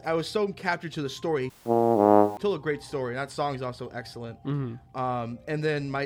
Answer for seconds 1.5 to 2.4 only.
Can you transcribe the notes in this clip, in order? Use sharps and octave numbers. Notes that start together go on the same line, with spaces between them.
A#2
G#2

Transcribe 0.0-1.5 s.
I was so captured to the story. He